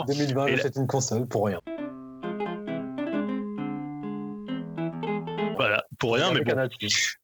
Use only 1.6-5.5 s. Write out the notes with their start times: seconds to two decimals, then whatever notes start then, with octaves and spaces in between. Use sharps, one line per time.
1.67 E4
1.78 C3 D4
2.23 F3 G#3 F4
2.40 G#4
2.46 F3 F4
2.67 C3 E3 E4
2.98 D4
3.07 E4
3.13 G#3 D4
3.29 C4
3.58 D3 C4
4.03 G#3
4.48 E2 C4
4.77 E3 E4
4.93 E2
5.03 A4
5.07 G#3 G#4
5.27 A4
5.38 G#3 A3 G#4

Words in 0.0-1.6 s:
2020, j'achète une console pour rien.